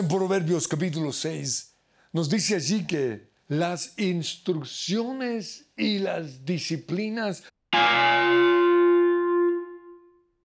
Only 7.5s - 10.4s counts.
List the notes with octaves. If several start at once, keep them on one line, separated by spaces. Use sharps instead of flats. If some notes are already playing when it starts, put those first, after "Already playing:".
F4 G#5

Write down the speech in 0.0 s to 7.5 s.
en Proverbios capítulo 6 nos dice allí que las instrucciones y las disciplinas